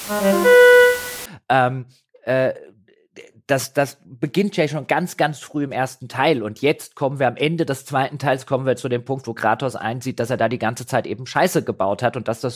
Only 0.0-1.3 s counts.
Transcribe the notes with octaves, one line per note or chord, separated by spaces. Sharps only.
G#3
G3
F4
B4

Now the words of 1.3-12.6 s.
Ähm, äh, das, das beginnt ja schon ganz, ganz früh im ersten Teil. Und jetzt kommen wir am Ende des zweiten Teils, kommen wir zu dem Punkt, wo Kratos einsieht, dass er da die ganze Zeit eben Scheiße gebaut hat und dass das